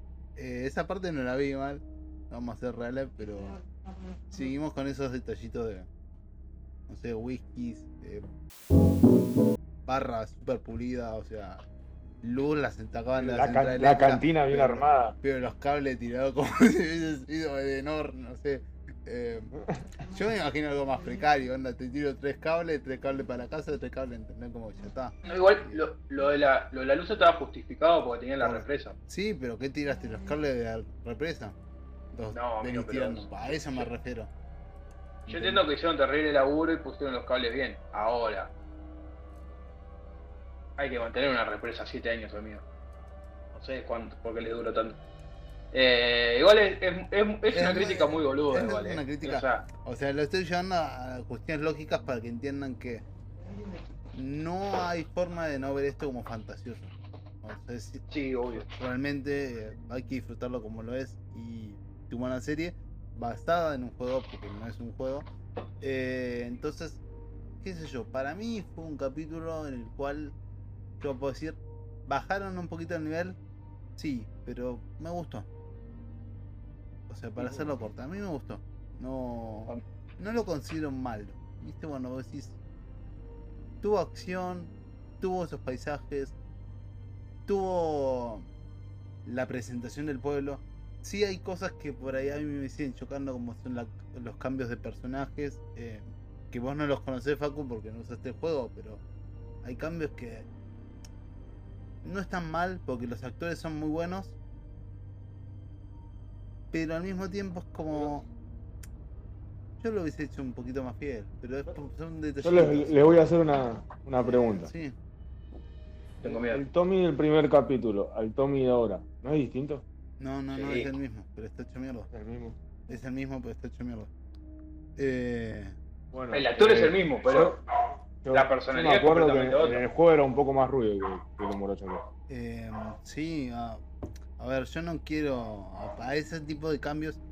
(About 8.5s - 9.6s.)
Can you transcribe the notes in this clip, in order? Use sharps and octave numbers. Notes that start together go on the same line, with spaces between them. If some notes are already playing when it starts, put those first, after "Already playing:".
F#1 F#2 E3
B2 F#3 B3 D4 G#4
B2 A3 D4 G#4 B4